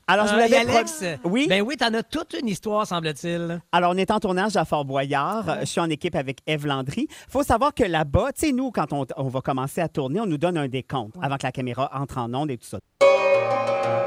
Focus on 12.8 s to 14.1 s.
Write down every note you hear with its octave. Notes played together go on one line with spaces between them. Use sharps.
G3 C#5 D#5
D#4
A#2
C4
F#3
A#2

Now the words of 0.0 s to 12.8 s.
Alors, je vous Euh, l'avais et Alex, Oui? Ben oui, t'en as toute une histoire, semble-t-il. Alors, on est en tournage à Fort-Boyard. Je suis en équipe avec Eve Landry. faut savoir que là-bas, tu sais, nous, quand on, on va commencer à tourner, on nous donne un décompte avant que la caméra entre en onde et tout ça.